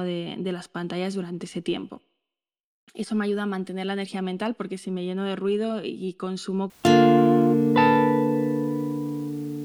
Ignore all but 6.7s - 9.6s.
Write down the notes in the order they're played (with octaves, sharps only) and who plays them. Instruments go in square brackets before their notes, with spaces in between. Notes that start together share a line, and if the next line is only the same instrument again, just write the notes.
[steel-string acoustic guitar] D3 A#3 [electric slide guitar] F4
[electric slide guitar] B4 A5